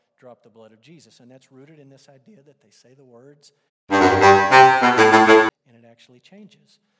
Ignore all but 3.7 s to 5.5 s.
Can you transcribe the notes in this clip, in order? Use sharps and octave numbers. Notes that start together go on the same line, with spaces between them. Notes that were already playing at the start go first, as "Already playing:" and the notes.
G2
F#2
G2
G2
C3
B2
A2
A2
A2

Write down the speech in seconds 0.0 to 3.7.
drop the blood of Jesus. And that's rooted in this idea that they say the words